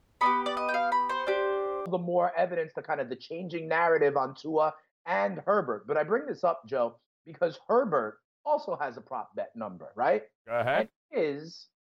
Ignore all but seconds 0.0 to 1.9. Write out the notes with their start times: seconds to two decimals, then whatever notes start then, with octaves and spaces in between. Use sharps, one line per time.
0.21 B3 D4 B5
0.26 G4
0.46 D5
0.57 D#5
0.69 G5
0.74 F5
0.92 B5
1.09 C5
1.27 D4 G4